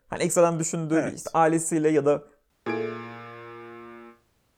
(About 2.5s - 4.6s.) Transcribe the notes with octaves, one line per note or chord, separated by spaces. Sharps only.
A#2 A3 E4 G#4 G#6 D7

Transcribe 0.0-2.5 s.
Hani ekstradan düşündüğü Evet. işte ailesiyle ya da